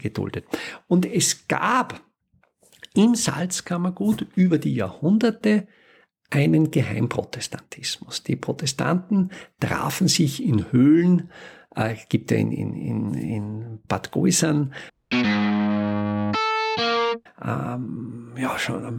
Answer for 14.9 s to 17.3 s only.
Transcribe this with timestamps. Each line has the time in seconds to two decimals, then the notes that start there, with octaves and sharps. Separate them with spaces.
15.13 B2
15.25 G#2
16.35 A4
16.79 A#3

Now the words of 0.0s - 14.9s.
geduldet. Und es gab im Salzkammergut über die Jahrhunderte einen Geheimprotestantismus. Die Protestanten trafen sich in Höhlen, äh, gibt ja in, in, in, in Bad Goisern,